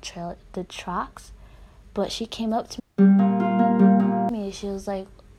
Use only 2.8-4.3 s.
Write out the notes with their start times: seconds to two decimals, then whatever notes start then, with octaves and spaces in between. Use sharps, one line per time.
2.98 G3
3.19 A#2
3.40 F4
3.59 A#3
3.79 G3
3.99 A#2